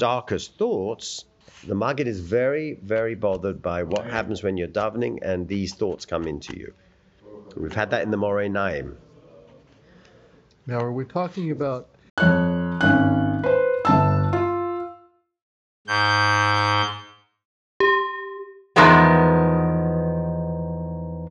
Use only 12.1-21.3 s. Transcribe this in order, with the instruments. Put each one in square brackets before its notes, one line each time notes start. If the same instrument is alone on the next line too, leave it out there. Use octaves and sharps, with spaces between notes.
[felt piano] F2 C#5 F#6
G#1 C#4 F#6
B4 C5
G1 A5 E6
F4
[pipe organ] G#2 G6
[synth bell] G4
[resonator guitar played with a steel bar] E2 D#3 F3 G#3 B3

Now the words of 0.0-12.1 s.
darkest thoughts, the Maggid is very, very bothered by what mm-hmm. happens when you're davening and these thoughts come into you. We've had that in the Me'or Einayim. Now, are we talking about